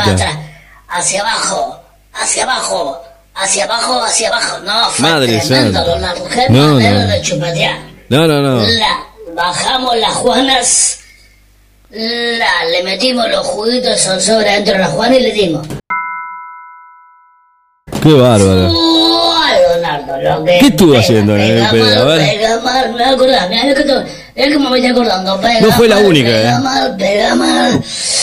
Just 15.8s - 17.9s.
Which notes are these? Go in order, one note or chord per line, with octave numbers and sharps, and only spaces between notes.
B5 E6 F#6 C7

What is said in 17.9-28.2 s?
Qué bárbaro. ¡Uy, Leonardo! Lo que ¿Qué estuvo pega, haciendo en el pega pedo? A mal, ver. Pega mal, me acordás, mirá lo que mirá cómo me estoy acordando. Pega No fue la mal, única, Pega eh. mal, pega mal.